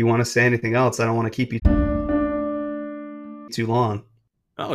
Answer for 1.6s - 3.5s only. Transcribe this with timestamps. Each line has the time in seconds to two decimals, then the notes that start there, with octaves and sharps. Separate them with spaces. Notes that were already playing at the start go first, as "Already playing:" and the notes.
1.65 A3 D4
2.09 D4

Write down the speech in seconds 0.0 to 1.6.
you want to say anything else. I don't want to keep you